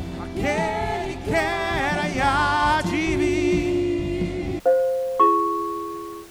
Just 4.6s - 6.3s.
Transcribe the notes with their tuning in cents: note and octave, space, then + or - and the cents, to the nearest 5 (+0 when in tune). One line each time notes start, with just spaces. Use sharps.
C5 +0 F5 +0
E4 +45 G#4 +0 C#6 +0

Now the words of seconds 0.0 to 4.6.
aquele que era e há de vir.